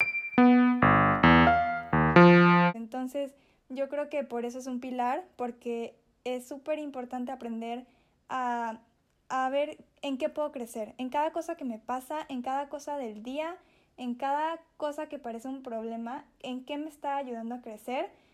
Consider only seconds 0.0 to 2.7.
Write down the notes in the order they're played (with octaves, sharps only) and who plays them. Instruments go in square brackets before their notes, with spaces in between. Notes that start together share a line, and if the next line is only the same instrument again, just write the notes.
[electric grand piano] D7
B3
G1
E2
F5
D#2
F3